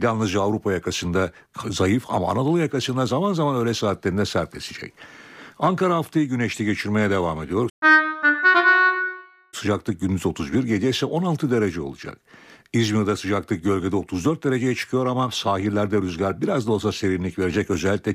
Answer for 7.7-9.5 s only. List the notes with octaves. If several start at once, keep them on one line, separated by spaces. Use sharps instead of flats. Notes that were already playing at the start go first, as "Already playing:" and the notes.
D#4
D4
F#4
F4
F#4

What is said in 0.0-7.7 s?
Yalnızca Avrupa yakasında zayıf ama Anadolu yakasında zaman zaman öğle saatlerinde sert esecek. Ankara haftayı güneşli geçirmeye devam ediyor.